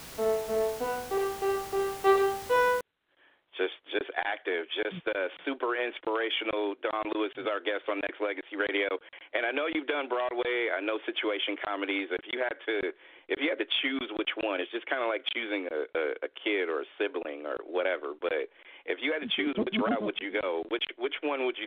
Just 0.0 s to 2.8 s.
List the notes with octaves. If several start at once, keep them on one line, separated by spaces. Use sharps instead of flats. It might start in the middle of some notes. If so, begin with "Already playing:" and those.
A3
A3
B3
G4
G4
G4
G4
B4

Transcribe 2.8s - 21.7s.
Just just active, just uh, super inspirational. Dawnn Lewis is our guest on Nexx Legacy Radio, and I know you've done Broadway. I know situation comedies. If you had to, if you had to choose which one, it's just kind of like choosing a, a, a kid or a sibling or whatever. But if you had to choose which route would you go, which which one would you